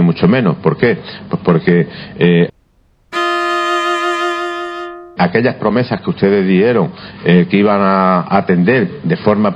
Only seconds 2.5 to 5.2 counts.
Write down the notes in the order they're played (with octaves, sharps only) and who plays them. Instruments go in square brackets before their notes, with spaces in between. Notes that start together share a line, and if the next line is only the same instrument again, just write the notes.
[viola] F4 D#5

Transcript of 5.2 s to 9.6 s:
aquellas promesas que ustedes dieron eh, que iban a atender de forma